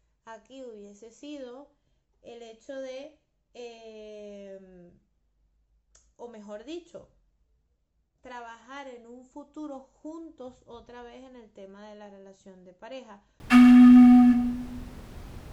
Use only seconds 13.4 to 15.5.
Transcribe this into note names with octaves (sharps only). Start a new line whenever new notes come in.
B3